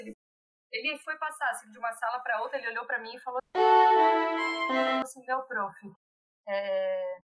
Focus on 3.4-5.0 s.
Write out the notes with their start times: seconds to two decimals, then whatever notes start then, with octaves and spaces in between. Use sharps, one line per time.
3.55 F#4 A4
3.98 E4
4.38 C6
4.69 C4 E5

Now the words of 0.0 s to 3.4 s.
ele ele foi passar assim de uma sala para outra, ele olhou para mim e falou